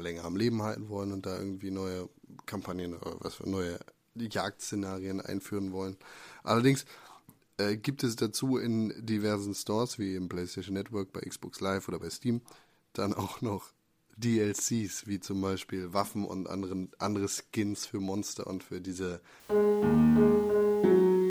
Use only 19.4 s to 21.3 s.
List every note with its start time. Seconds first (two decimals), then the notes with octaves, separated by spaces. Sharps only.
19.49 G#3
19.82 D#2
20.16 G#3
20.49 G#3
20.83 F#3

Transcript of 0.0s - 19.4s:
länger am Leben halten wollen und da irgendwie neue Kampagnen oder was für neue Jagdszenarien einführen wollen. Allerdings äh, gibt es dazu in diversen Stores wie im PlayStation Network, bei Xbox Live oder bei Steam dann auch noch DLCs, wie zum Beispiel Waffen und anderen, andere Skins für Monster und für diese